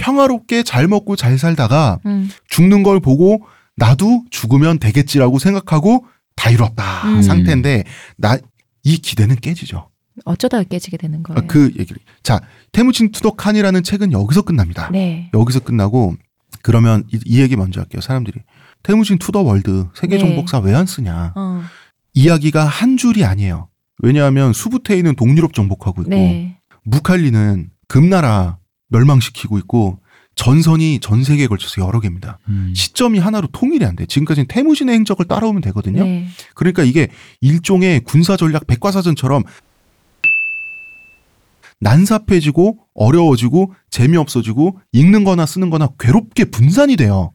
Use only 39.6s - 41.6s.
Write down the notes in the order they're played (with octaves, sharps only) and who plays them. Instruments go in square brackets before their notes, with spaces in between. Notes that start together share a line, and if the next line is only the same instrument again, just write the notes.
[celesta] E7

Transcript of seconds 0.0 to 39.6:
평화롭게 잘 먹고 잘 살다가 음. 죽는 걸 보고 나도 죽으면 되겠지라고 생각하고 다 이뤘다 음. 상태인데 나 이 기대는 깨지죠. 어쩌다 깨지게 되는 거예요. 아, 그 얘기를 자 태무진 to the 칸이라는 책은 여기서 끝납니다. 네. 여기서 끝나고 그러면 이, 이 얘기 먼저 할게요. 사람들이 태무진 to the world 세계 네. 정복사 왜 안 쓰냐? 어. 이야기가 한 줄이 아니에요. 왜냐하면 수부테이는 동유럽 정복하고 있고 네. 무칼리는 금나라 멸망시키고 있고 전선이 전 세계에 걸쳐서 여러 개입니다. 음. 시점이 하나로 통일이 안 돼. 지금까지는 태무진의 행적을 따라오면 되거든요. 네. 그러니까 이게 일종의 군사 전략 백과사전처럼